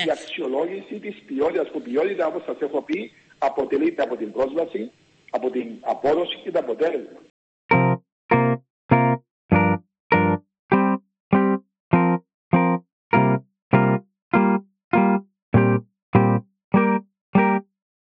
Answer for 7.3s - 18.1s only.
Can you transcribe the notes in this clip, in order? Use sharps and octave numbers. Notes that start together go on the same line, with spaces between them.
C3 F3 C4 A#4
C3 A#3 F4 A#4
C3 A#3 F4 A#4
G2 F3 D4 A#4
G2 F3 D4 A#4
G3 C4 G4
G3 C4 G4
F3 C4 A#4
F3 C4 A#4
C3 G3 A#3 F4 A#4
C3 G3 A#3 F4 A#4
G3 A#3 F4
G3 A#3 F4
A#2 G3 C4 G4
A#2 G3 C4 G4
G3 A#3 G4 A#4
G3 A#3 G4 A#4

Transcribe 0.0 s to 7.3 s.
Η αξιολόγηση της ποιότητας, που ποιότητα, όπως σας έχω πει, αποτελείται από την πρόσβαση, από την απόδοση και το αποτέλεσμα.